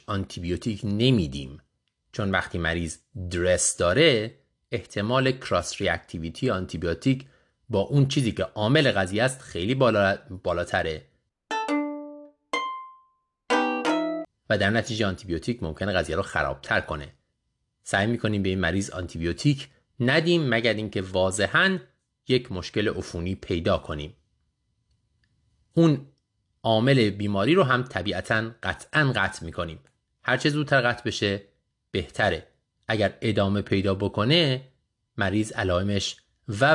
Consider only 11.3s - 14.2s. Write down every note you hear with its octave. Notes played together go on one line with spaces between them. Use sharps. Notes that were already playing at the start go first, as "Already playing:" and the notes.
A4
D4
C6
B3 C#4 D#4 G4
F3 D#4 G#4 E5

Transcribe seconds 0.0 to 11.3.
آنتیبیوتیک نمیدیم. چون وقتی مریض DRESS داره احتمال cross-reactivity آنتیبیوتیک با اون چیزی که عامل قضیه است خیلی بالا بالاتره